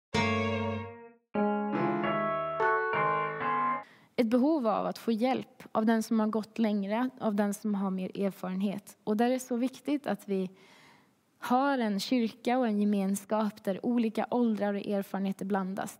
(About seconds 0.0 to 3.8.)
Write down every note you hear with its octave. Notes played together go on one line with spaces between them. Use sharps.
G2 A3 A#3 C#5
G#3 C#4
D3 E3 F4
D#2 C#5 E5
F#4 A4 C#6 F#6
G#1 A#4 C5
B3 C#4 C5